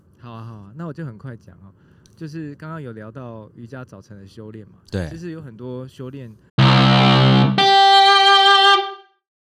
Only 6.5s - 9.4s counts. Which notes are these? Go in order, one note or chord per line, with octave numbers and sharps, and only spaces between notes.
C2
G4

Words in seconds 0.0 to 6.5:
好啊，好啊，那我就很快讲哦，就是刚刚有聊到瑜伽早晨的修炼嘛，对，其实有很多修炼。